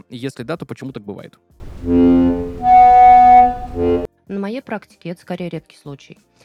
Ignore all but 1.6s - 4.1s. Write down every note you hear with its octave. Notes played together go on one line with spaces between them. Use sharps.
F2
B3
F2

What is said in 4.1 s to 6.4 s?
На моей практике это скорее редкий случай.